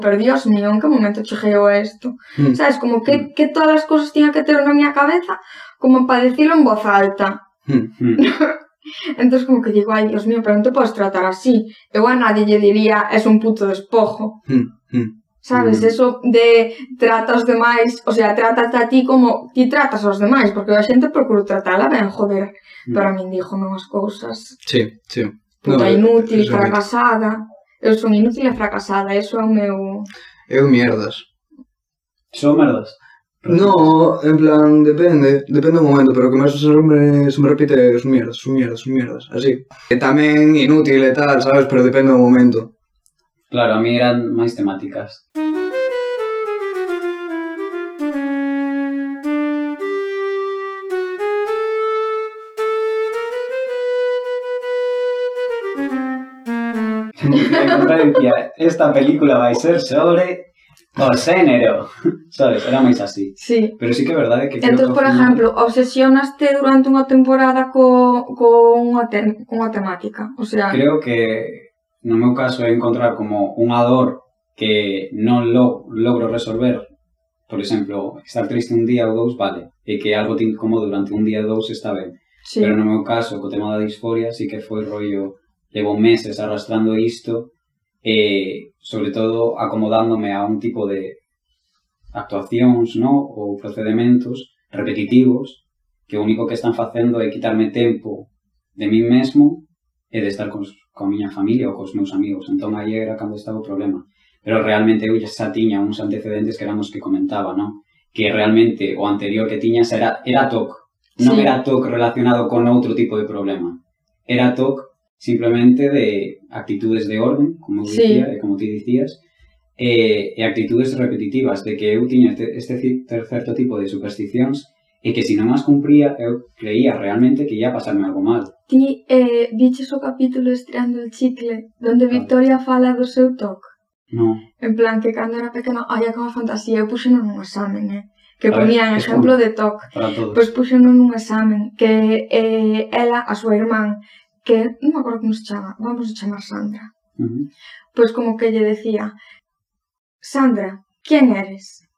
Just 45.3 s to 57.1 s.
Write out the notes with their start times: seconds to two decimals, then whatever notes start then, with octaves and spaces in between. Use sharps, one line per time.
45.35 D#4
45.54 F#4
45.72 C5
45.90 B4
46.18 A4
46.46 G#4
46.60 G4
46.74 F#4
46.88 F4
47.02 F4
47.29 E4
47.58 G4
47.71 F4
47.99 D4
48.13 C#4
49.23 D4
49.79 G4
50.90 F#4
51.19 G#4
51.47 A4
52.58 A4
53.13 A#4
53.32 B4
53.50 C5
53.68 B4
54.24 B4
54.42 B4
54.61 B4
55.35 B4
55.49 A#4
55.63 G4
55.76 C#4
55.90 C4
56.46 A#3
56.74 A3